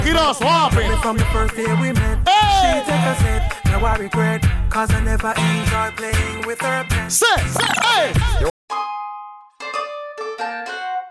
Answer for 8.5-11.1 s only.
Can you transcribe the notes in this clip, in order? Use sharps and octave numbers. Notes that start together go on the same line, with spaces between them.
G#5 C6 D#6
C5 D5
D5 D#6
A4 D6
A#3 G5 A5
F#4 C5 F#5